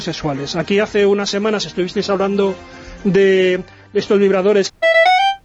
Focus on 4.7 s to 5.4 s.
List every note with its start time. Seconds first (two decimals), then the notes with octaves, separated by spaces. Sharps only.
4.82 E5
4.94 E5
5.06 F#5
5.19 G5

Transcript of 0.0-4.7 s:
sexuales. Aquí hace unas semanas estuvisteis hablando de estos vibradores